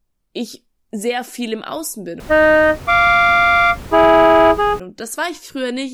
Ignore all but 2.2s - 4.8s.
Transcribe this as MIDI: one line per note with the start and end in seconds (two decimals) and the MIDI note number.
2.30 2.70 63
2.30 2.70 75
2.88 3.70 77
2.88 3.70 86
3.92 4.51 64
3.92 4.51 68
4.58 4.72 68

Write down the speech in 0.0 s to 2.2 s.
ich sehr viel im Außen bin.